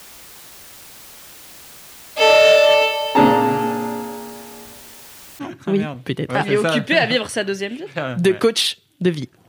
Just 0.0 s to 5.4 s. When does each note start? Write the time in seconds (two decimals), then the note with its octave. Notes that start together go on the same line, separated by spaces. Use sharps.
2.18 A4 D5 D#5
3.15 A#2 D4 G#4 A5 A#5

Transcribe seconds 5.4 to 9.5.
hein. Ah, Oui, peut-être. Ouais, Il est occupé à vivre sa deuxième vie. De coach de vie.